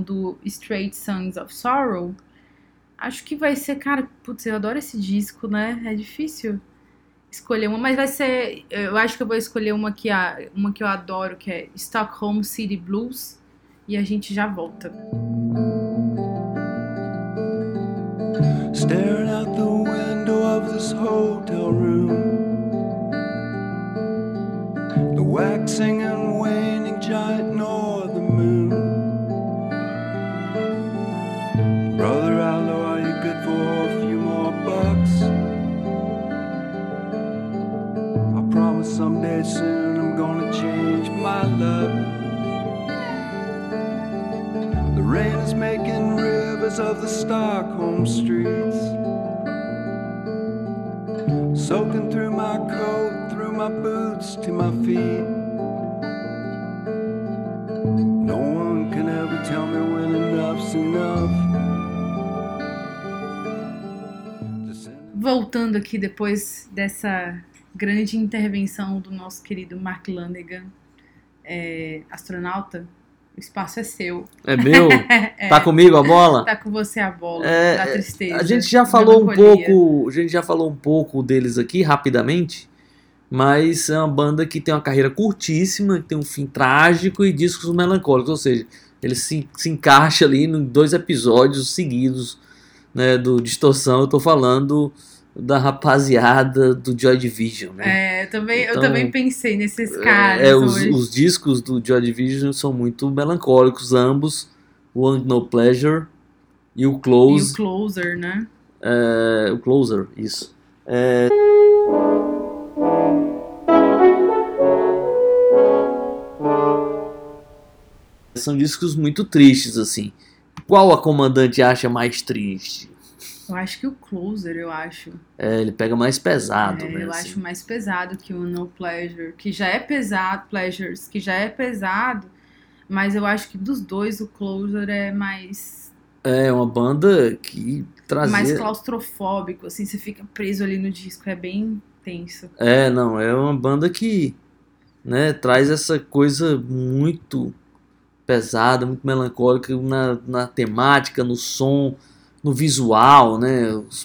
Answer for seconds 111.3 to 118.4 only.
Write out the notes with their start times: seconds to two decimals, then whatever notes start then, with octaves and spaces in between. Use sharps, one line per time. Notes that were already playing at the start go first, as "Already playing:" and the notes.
Already playing: G#4
111.86 A2 G#3 B3 D4
112.77 G#2 E3 B3 D4
113.68 B2 G#3 C#4 E4
113.98 F#4
114.29 A4
114.59 F#2 C#3 F#3 A3 C#5
115.04 B4
115.50 B2 G#3 C#4
116.41 D3 G#3 D4